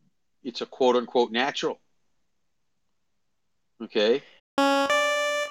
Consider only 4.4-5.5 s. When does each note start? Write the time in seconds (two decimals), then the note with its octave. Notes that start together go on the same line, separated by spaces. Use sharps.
4.58 C#4
4.90 D5